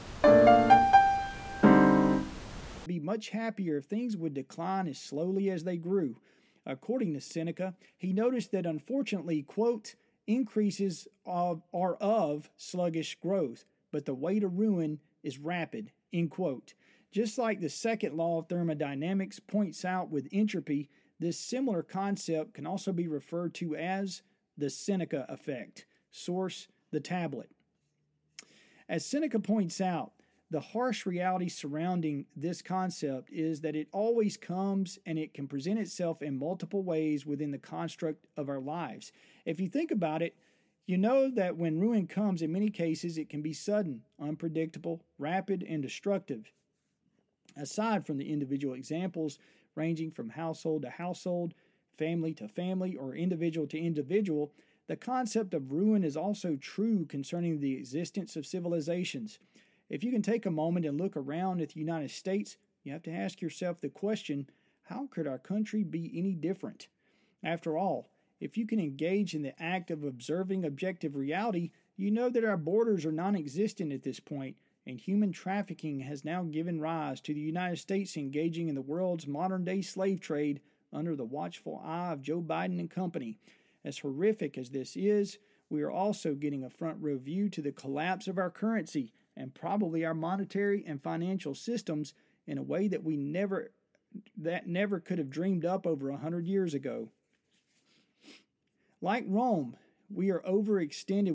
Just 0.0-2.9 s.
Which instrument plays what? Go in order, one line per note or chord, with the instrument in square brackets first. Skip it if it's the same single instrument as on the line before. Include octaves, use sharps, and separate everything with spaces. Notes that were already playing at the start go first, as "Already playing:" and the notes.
[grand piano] A#2 A3 D4 D5
F5
G5
G5
D3 G3 C4 D#4